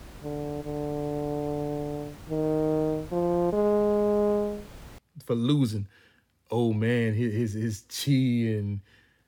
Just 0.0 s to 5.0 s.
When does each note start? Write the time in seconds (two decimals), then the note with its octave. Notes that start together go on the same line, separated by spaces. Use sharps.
0.23 D3
0.64 D3
2.29 D#3
3.12 F3
3.53 G#3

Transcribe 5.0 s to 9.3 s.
for losing. Oh man, his his, his chi and